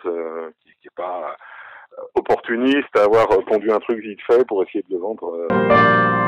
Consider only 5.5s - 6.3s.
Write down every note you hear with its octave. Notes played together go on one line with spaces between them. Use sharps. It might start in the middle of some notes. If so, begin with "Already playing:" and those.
Already playing: A#1 A#2 G3 A#4 C5
A#1 D5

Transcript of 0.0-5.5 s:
euh, qui n'est pas euh, opportuniste à avoir pondu un truc vite fait pour essayer de le vendre